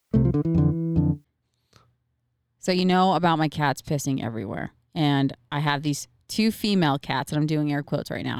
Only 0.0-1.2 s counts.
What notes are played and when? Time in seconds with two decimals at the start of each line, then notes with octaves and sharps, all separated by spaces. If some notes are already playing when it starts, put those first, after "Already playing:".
0.14 C2 C3 A3
0.25 F3
0.34 D3
0.45 E3
0.55 F2 D3
0.96 F2 D3